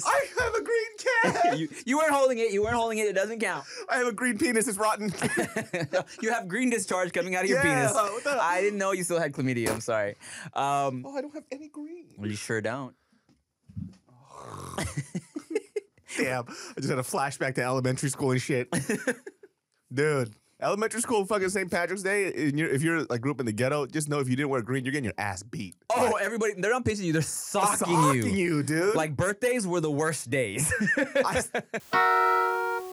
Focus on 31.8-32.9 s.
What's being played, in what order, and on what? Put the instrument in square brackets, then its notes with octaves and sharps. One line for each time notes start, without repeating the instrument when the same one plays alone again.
[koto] F#4 [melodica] A#4 [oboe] E5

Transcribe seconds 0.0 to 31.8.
I have a green can. you, you weren't holding it. You weren't holding it. It doesn't count. I have a green penis. It's rotten. you have green discharge coming out of your Yeah, penis. what the- I didn't know you still had chlamydia. I'm sorry. Um, Oh, I don't have any green. well, you sure don't. Damn. I just had a flashback to elementary school and shit. Dude. Elementary school, fucking St. Patrick's Day. And you're, if you're like grew up in the ghetto, just know if you didn't wear green, you're getting your ass beat. Oh, everybody, they're not pissing you. They're socking, Socking you, dude. Like birthdays were the worst days. I,